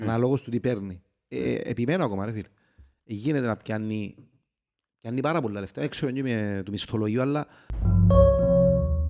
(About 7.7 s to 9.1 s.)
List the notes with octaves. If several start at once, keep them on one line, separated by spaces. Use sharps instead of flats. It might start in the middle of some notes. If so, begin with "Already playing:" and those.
Already playing: G#1
G2 F3
C2 C#5
C3 F3
D#2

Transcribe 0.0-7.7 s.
Αναλόγως του τι παίρνει. Ε, επιμένω ακόμα ρε φίλε. Ε, Γίνεται να πιάνει, πιάνει πάρα πολλά λεφτά. Έξω είναι με το μισθολογείο, αλλά